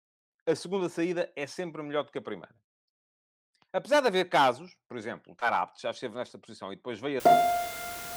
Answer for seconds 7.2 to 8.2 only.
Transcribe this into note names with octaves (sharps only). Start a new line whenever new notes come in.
F5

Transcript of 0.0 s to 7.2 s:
A segunda saída é sempre melhor do que a primeira. Apesar de haver casos, por exemplo, o Tarapte já esteve nesta posição e depois veio